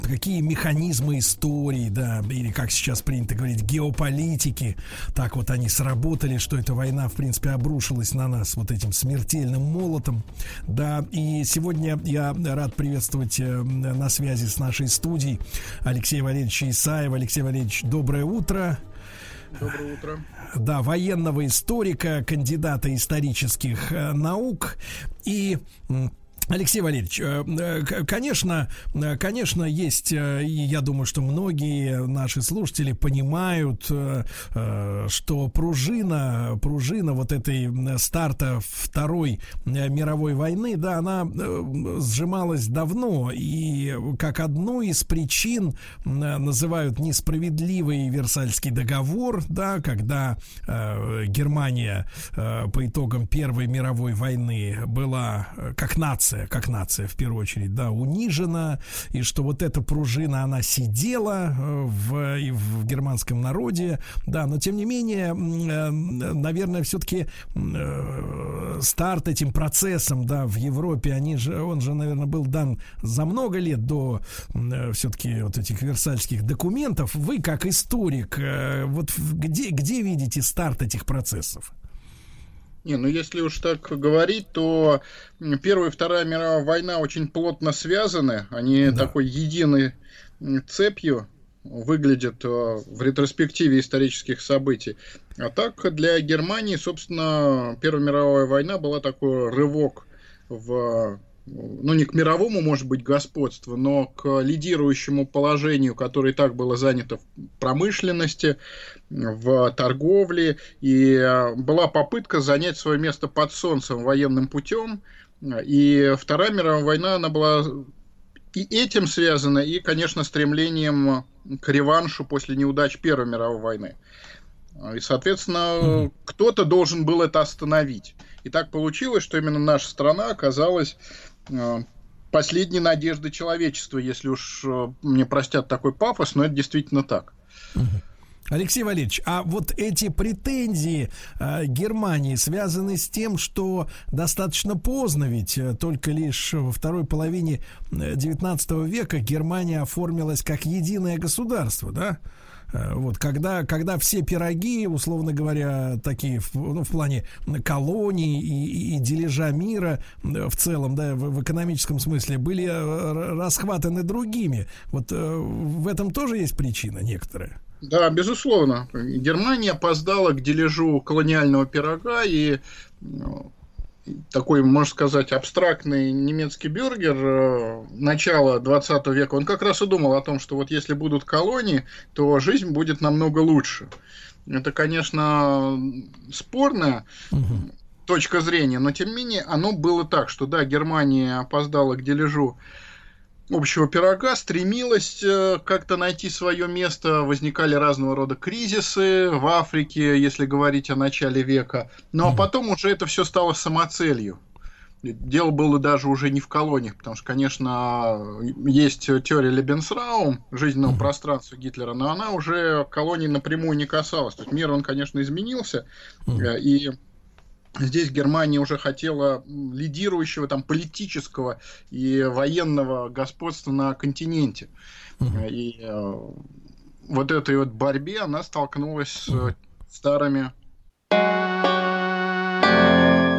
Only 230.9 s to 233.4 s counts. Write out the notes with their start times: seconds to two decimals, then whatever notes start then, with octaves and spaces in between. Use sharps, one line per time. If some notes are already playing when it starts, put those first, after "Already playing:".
231.11 F#3 G#3 F#4
231.64 G4 C#5
232.63 F2 C3 A3 G4 D5 G#6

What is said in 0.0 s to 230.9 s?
какие механизмы истории, да, или как сейчас принято говорить, геополитики, так вот они сработали, что эта война, в принципе, обрушилась на нас вот этим смертельным молотом, да, и сегодня я рад приветствовать на связи с нашей студией Алексея Валерьевича Исаева. Алексей Валерьевич, доброе утро. Доброе утро. Да, военного историка, кандидата исторических э, наук и Алексей Валерьевич, э, э, конечно, э, конечно, есть, я думаю, что многие наши слушатели понимают, что пружина, пружина вот этой старта Второй мировой войны, да, она сжималась давно, и как одну из причин называют несправедливый Версальский договор, да, когда Германия по итогам Первой мировой войны была как нация нация, как нация в первую очередь, да, унижена, и что вот эта пружина, она сидела э, в, в германском народе, да, но тем не менее, э, наверное, все-таки э, старт этим процессом, да, в Европе, они же, он же, наверное, был дан за много лет до все-таки вот этих версальских документов. Вы, как историк, вот где, где видите старт этих процессов? Не, ну если уж так говорить, то Первая и Вторая мировая война очень плотно связаны. Они да. такой единой цепью выглядят э, в ретроспективе исторических событий. А так для Германии, собственно, Первая мировая война была такой рывок в ну, не к мировому, может быть, господству, но к лидирующему положению, которое и так было занято в промышленности, в торговле, и э, была попытка занять свое место под солнцем военным путем, и Вторая мировая война, она была и этим связана, и, конечно, стремлением к реваншу после неудач Первой мировой войны. И, соответственно, mm-hmm. кто-то должен был это остановить. И так получилось, что именно наша страна оказалась последней надеждой человечества, если уж э, мне простят такой пафос, но это действительно так. Алексей Валерьевич, а вот эти претензии э, Германии связаны с тем, что достаточно поздно, ведь э, только лишь во второй половине 19 э, века Германия оформилась как единое государство, да? Э, вот, когда, когда все пироги, условно говоря, такие, ну, в плане колоний и, и, и дележа мира в целом, да, в, в экономическом смысле, были расхватаны другими. Вот в этом тоже есть причина некоторая. Да, безусловно. Германия опоздала к дележу колониального пирога, и ну, такой, можно сказать, абстрактный немецкий бюргер э, начала 20 века, он как раз и думал о том, что вот если будут колонии, то жизнь будет намного лучше. Это, конечно, спорная угу. точка зрения, но тем не менее оно было так, что да, Германия опоздала к дележу общего пирога, стремилась э, как-то найти свое место. Возникали разного рода кризисы в Африке, если говорить о начале века. Ну а потом уже это все стало самоцелью. Дело было даже уже не в колониях, потому что, конечно, есть теория Лебенсраум, жизненного пространства Гитлера, но она уже колонии напрямую не касалась. То есть мир, он, конечно, изменился, э, и Здесь Германия уже хотела лидирующего там политического и военного господства на континенте. Угу. И э, вот этой вот борьбе она столкнулась с угу. старыми